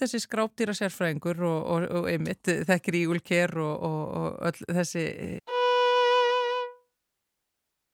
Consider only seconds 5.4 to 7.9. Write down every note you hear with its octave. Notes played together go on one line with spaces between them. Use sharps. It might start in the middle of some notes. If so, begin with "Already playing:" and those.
B4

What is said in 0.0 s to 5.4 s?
þessi skráptýra sérfræðingur og, og, og einmitt þekkir ígulker og öll þessi